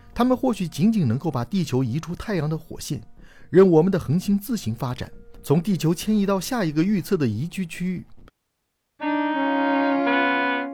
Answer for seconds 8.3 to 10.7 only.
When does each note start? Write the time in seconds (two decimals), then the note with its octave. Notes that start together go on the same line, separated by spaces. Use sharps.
9.01 D4 D#4
9.39 C#4 F4
10.06 B3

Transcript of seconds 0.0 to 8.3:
他们或许仅仅能够把地球移出太阳的火线，任我们的恒星自行发展，从地球迁移到下一个预测的宜居区域，